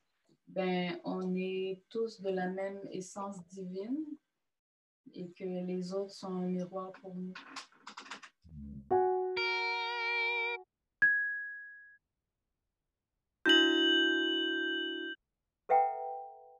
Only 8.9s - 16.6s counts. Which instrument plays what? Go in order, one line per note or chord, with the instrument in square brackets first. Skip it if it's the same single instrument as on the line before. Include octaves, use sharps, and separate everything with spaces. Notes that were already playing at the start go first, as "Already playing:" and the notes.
[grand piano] F#4 F#5 G#5
[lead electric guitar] A#4
[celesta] G#6
[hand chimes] D4 E4 F#4 [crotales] G6 F#7
[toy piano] A4 B4 E5 F#5 G5 A#5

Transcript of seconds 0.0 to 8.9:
ben, on est tous de la même essence divine. et que les autres sont un miroir pour nous.